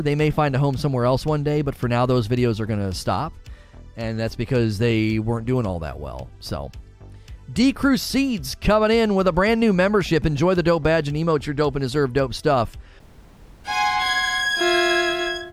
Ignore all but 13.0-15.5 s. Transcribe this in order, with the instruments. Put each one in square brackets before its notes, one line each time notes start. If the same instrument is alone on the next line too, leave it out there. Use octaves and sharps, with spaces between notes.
[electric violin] F#5 C6 [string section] G#5
[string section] G#6
[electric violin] F4 E5